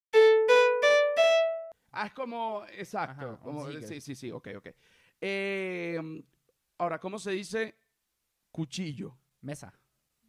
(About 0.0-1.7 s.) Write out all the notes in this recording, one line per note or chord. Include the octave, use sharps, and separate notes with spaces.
A4
B4
D5
E5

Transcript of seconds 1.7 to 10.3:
Ah, es como, exacto. Ajá, como- sí, sí, sí, ok, ok. Eh, ahora, ¿cómo se dice cuchillo? Mesa.